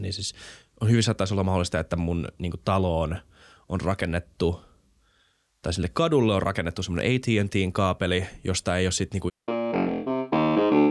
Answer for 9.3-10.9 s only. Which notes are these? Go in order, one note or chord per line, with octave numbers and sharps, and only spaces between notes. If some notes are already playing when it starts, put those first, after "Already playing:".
A#2
F#1
F1
C3
D#2
G#2
D2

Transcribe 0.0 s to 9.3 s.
niin siis on hyvin saattaisi olla mahdollista, että mun niin taloon on rakennettu– tai sille kadulle on rakennettu semmoinen AT&T:n kaapeli, josta ei ole sitten niinku